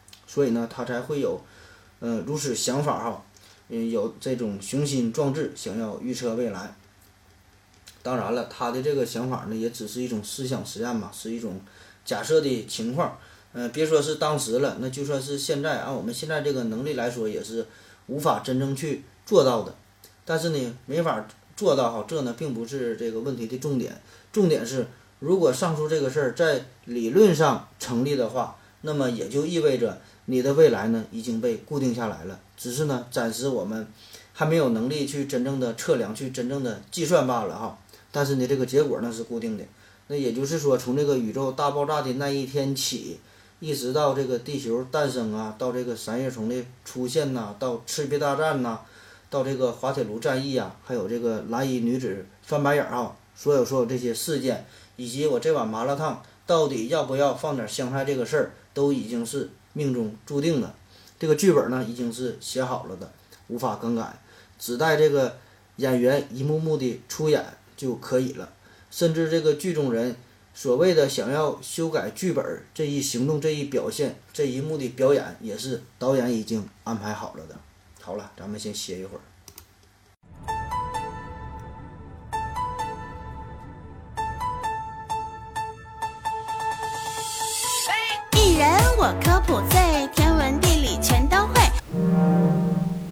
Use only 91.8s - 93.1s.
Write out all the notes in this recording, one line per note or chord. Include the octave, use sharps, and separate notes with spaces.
D#3 F3 G3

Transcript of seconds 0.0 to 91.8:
所以呢，他才会有嗯如此想法哈，嗯有这种雄心壮志，想要预测未来。当然了，他的这个想法呢，也只是一种思想实验嘛，是一种。假设的情况，嗯，别说是当时了，那就算是现在，按我们现在这个能力来说，也是无法真正去做到的。但是呢，没法做到哈，这呢并不是这个问题的重点。重点是，如果上述这个事儿在理论上成立的话，那么也就意味着你的未来呢已经被固定下来了。只是呢，暂时我们还没有能力去真正的测量、去真正的计算罢了哈。但是呢，这个结果呢是固定的。那也就是说，从这个宇宙大爆炸的那一天起，一直到这个地球诞生啊，到这个三叶虫的出现呐，到赤壁大战呐，到这个滑铁卢战役啊，还有这个蓝衣女子翻白眼啊，所有所有这些事件，以及我这碗麻辣烫到底要不要放点香菜这个事儿，都已经是命中注定的。这个剧本呢，已经是写好了的，无法更改，只待这个演员一幕幕的出演就可以了。甚至这个剧中人所谓的想要修改剧本这一行动、这一表现、这一幕的表演，也是导演已经安排好了的。好了，咱们先歇一会儿。艺人我科普最，天文地理全都会，